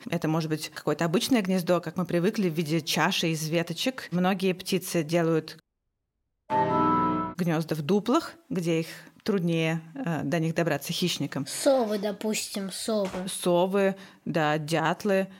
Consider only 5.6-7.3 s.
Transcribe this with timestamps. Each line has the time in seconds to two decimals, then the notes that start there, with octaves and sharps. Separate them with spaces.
6.50 G#2 C3 E3 D#5 A5
6.69 B1 B5 E6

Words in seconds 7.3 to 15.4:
гнезда в дуплах, где их труднее э, до них добраться хищникам. Совы, допустим, совы. Совы, да, дятлы.